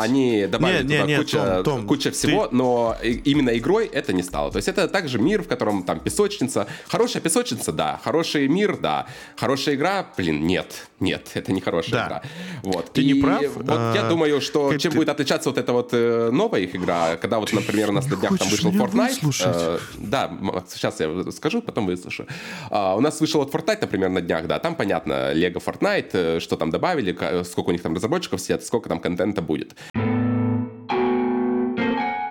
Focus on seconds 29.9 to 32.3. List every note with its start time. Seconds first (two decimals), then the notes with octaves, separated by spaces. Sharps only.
29.96 A2 B3 A4
30.90 A3 B3 F#4 G5 G#5
31.78 A#3 C4 A4
31.97 F#5 G#5